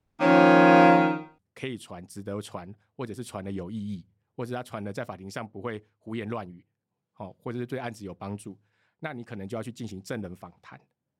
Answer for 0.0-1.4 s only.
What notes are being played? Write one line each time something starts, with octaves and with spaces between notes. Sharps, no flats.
D#3 F3 A#3 C#4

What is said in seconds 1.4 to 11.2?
可以传、值得传，或者是传的有意义，或者他传的在法庭上不会胡言乱语，好，或者是对案子有帮助？那你可能就要去进行证人访谈，